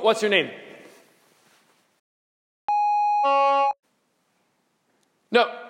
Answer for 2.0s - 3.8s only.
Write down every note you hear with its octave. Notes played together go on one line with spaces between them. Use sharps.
G#5
C#5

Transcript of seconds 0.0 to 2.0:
What's your name?